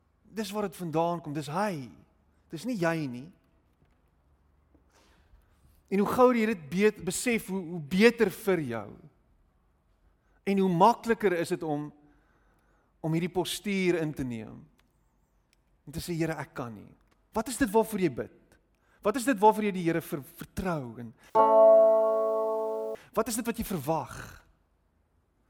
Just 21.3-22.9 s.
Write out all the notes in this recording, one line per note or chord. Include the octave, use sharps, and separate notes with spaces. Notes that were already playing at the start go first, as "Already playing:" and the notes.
A3 C#4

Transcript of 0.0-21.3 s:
Dis waar dit vandaan kom, dis hy. Dis nie jy nie. En hoe gouer jy dit beet, besef hoe hoe beter vir jou. En hoe makliker is dit om om hierdie postuur in te neem. En te sê Here, ek kan nie. Wat is dit waarvoor jy bid? Wat is dit waarvoor jy die Here ver, vertrou en